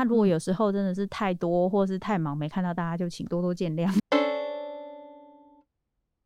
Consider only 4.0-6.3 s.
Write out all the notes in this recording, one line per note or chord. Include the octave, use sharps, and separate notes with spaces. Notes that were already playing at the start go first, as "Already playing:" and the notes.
C#4 D4 A4 C5